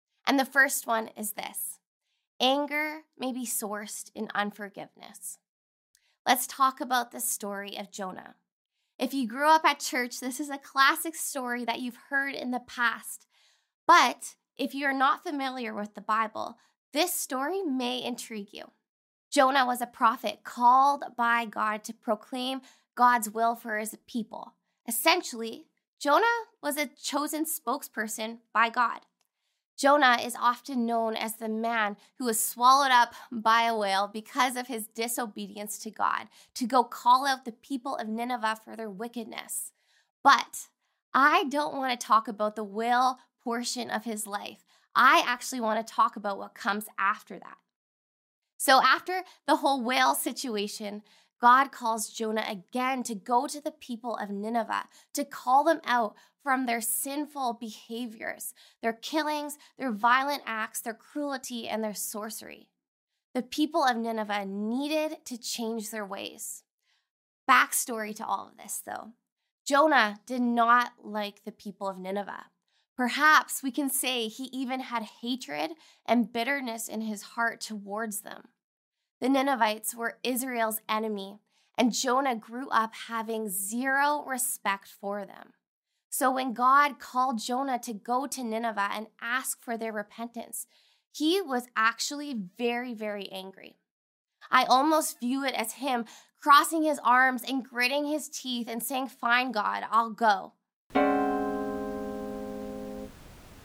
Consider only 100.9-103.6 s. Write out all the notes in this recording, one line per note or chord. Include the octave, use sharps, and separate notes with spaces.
G#3 C4 C#4 C5 D5 F#5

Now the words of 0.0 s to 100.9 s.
And the first one is this anger may be sourced in unforgiveness. Let's talk about the story of Jonah. If you grew up at church, this is a classic story that you've heard in the past. But if you're not familiar with the Bible, this story may intrigue you. Jonah was a prophet called by God to proclaim God's will for his people. Essentially, Jonah was a chosen spokesperson by God. Jonah is often known as the man who was swallowed up by a whale because of his disobedience to God, to go call out the people of Nineveh for their wickedness. But I don't want to talk about the whale portion of his life. I actually want to talk about what comes after that. So, after the whole whale situation, God calls Jonah again to go to the people of Nineveh, to call them out from their sinful behaviors, their killings, their violent acts, their cruelty, and their sorcery. The people of Nineveh needed to change their ways. Backstory to all of this, though Jonah did not like the people of Nineveh. Perhaps we can say he even had hatred and bitterness in his heart towards them. The Ninevites were Israel's enemy, and Jonah grew up having zero respect for them. So when God called Jonah to go to Nineveh and ask for their repentance, he was actually very, very angry. I almost view it as him crossing his arms and gritting his teeth and saying, Fine, God, I'll go.